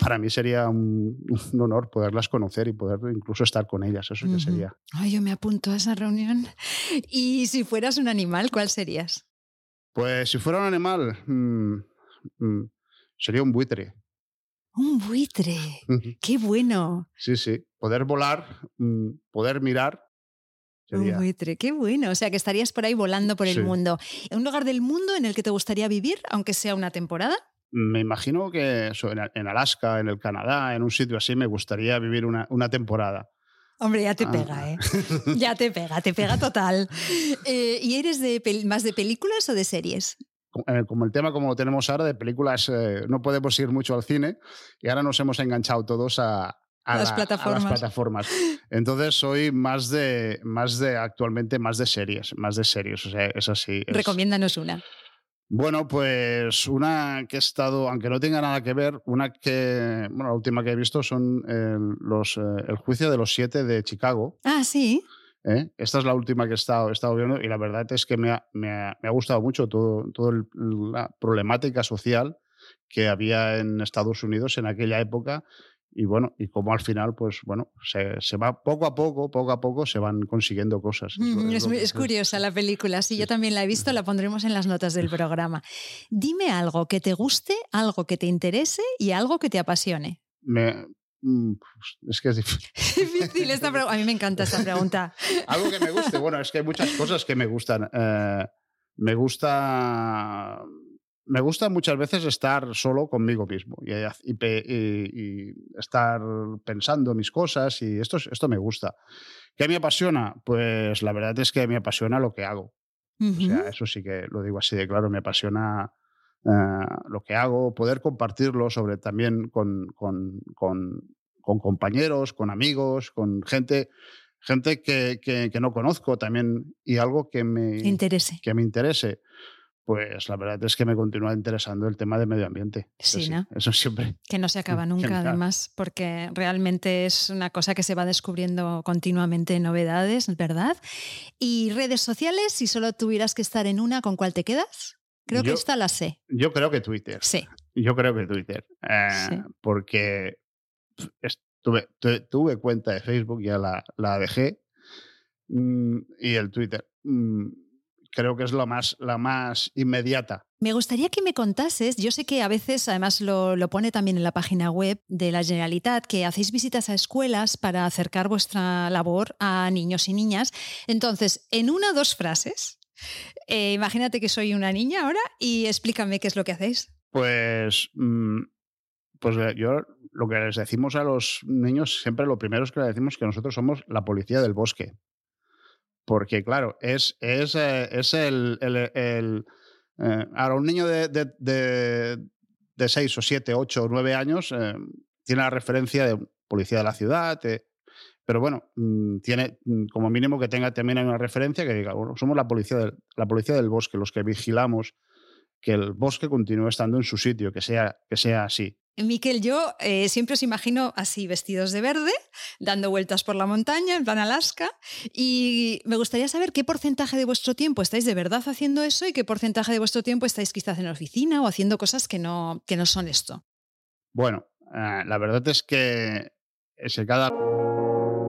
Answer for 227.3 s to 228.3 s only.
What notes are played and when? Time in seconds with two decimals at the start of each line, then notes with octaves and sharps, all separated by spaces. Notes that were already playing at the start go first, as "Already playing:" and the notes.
Already playing: A#3 C#4 A#4
227.40 A#2
227.59 C#4
227.78 A#2
227.98 F#3